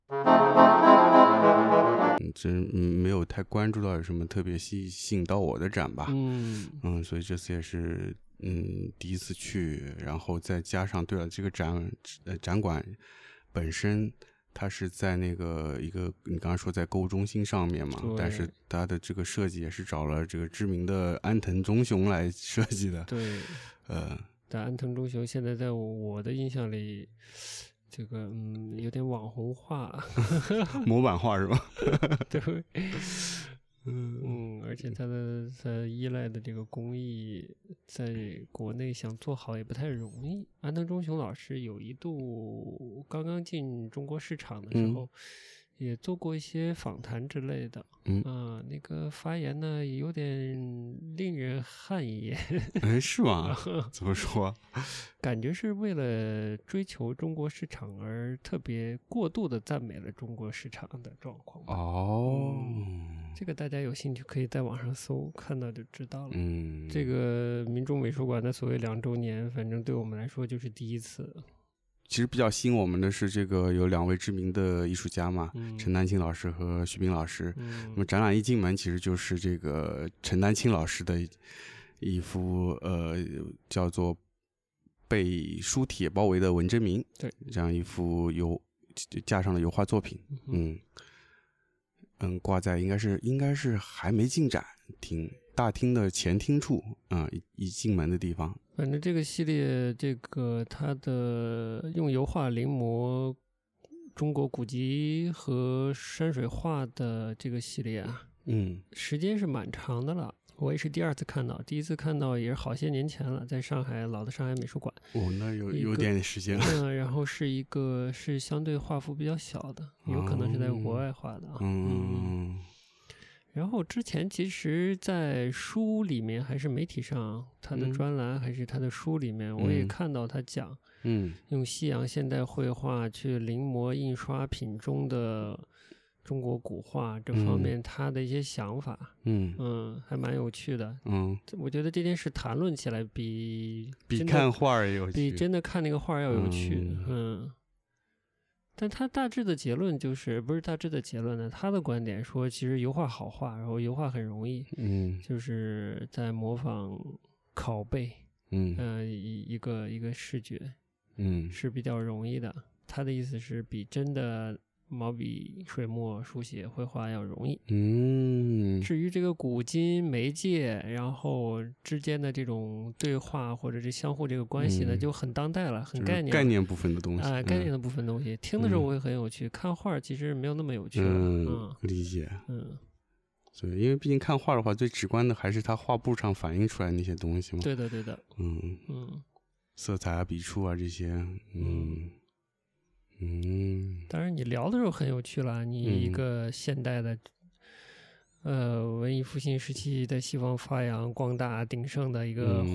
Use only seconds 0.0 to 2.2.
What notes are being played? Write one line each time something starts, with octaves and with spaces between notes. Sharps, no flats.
C#3
F3 A3 C4 D#4
C#3
F3 A3 C4 D#4
F3
G#3 C4 E4
F3
G#3 C4 E4
A2
E3 G#3
A2
E3 G#3
A#2
F#3 A#3 D4